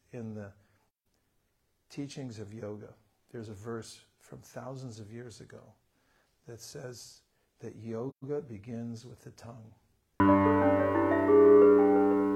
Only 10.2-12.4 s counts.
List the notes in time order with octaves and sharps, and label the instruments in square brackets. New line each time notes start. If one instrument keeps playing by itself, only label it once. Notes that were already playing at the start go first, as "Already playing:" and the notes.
Already playing: [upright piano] G2 [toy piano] B5
[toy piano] D5
A4
C#4
C#5
E4
E5
G#4
G#4
B4
G5
B4
B4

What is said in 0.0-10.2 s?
In the teachings of yoga, there's a verse from thousands of years ago that says that yoga begins with the tongue.